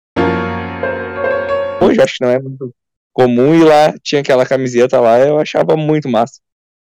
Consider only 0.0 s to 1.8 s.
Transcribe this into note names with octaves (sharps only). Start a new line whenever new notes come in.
F#2 F3 A#3 C#4 F4 A#4
C5
C#5
C5
C#5
C#5